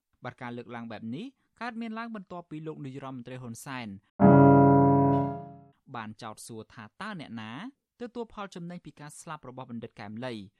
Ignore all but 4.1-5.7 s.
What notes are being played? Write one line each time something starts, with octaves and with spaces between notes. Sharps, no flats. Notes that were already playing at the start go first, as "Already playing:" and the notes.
G2 C#3 E3